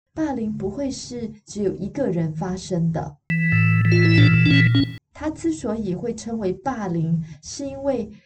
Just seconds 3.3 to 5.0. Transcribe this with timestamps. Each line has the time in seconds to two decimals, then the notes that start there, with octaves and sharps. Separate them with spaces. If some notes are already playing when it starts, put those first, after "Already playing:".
Already playing: E3
3.52 A2
3.85 E3
3.92 F4
4.05 E4
4.18 A#2 D4
4.46 D4
4.50 A#2 C#4
4.75 C#4